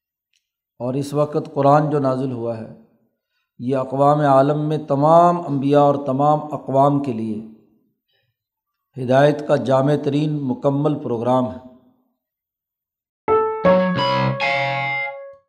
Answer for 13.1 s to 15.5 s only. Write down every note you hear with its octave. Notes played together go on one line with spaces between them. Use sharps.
A4
F#3 C#5
C2 B5
F5 G#5